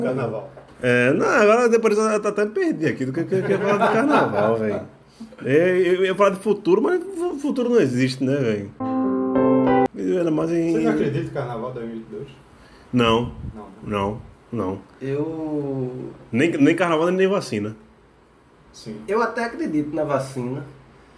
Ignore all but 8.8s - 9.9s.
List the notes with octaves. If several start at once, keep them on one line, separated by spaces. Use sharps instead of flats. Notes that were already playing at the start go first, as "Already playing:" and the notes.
Already playing: A2 C4
G3
C3 A4 C5
G4 B4